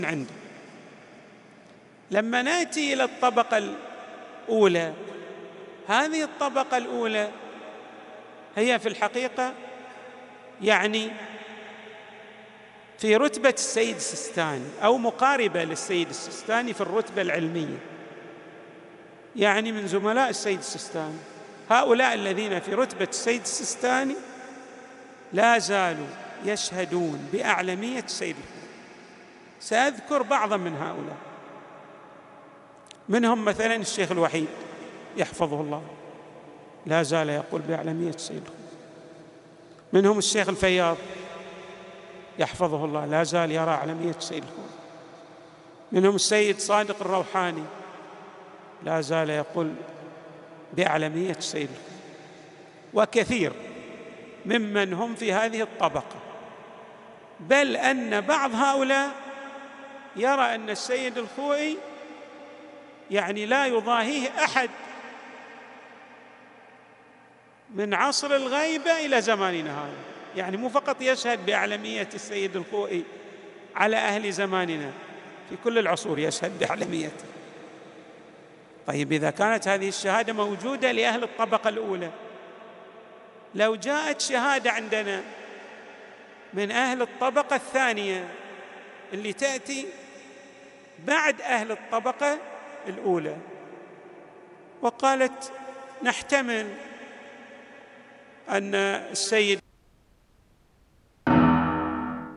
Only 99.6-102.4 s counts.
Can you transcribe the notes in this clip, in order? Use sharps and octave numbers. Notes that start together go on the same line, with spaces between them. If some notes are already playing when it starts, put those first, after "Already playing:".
G#1 E2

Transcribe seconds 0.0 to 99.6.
عنده لما نأتي إلى الطبقة الأولى هذه الطبقة الأولى هي في الحقيقة يعني في رتبة السيد السيستاني أو مقاربة للسيد السيستاني في الرتبة العلمية. يعني من زملاء السيد السيستاني هؤلاء الذين في رتبة السيد السيستاني لا زالوا يشهدون بأعلمية السيد سأذكر بعضا من هؤلاء. منهم مثلا الشيخ الوحيد يحفظه الله. لا زال يقول بأعلمية السيد منهم الشيخ الفياض يحفظه الله. لا زال يرى أعلمية السيد منهم السيد صادق الروحاني. لا زال يقول بأعلمية السيد وكثير. ممن هم في هذه الطبقة. بل أن بعض هؤلاء يرى أن السيد الخوئي يعني لا يضاهيه أحد من عصر الغيبة إلى زماننا هذا. يعني مو فقط يشهد بأعلمية السيد الخوئي على أهل زماننا في كل العصور يشهد بأعلميته طيب إذا كانت هذه الشهادة موجودة لأهل الطبقة الأولى لو جاءت شهادة عندنا من أهل الطبقة الثانية اللي تأتي بعد أهل الطبقة الأولى وقالت نحتمل أن السيد